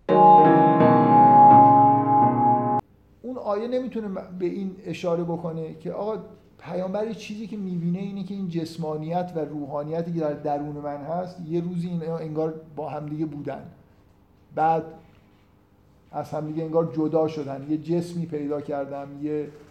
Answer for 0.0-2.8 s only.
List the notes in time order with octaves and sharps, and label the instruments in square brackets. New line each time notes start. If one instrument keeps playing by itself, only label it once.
[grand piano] D#3 F#3 [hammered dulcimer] G#3
[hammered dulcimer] G#4
[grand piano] D#3
C#3 E3
[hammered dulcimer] G#3
[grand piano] B2 D#3 [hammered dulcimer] D#4
[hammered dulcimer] G#3
G#4
[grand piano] A#2 C#3 [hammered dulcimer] G#3
[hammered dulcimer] D#4
G#3
[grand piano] B2 [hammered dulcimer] G#4
[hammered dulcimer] G#3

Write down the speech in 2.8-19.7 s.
اون آیه نمی‌تونه به این اشاره بکنه که آقا پیامبر چیزی که می‌بینه اینه که این جسمانیت و روحانیتی که در درون من هست یه روزی این انگار با همدیگه بودن. بعد از همدیگه انگار جدا شدن یه جسمی پیدا کردم یه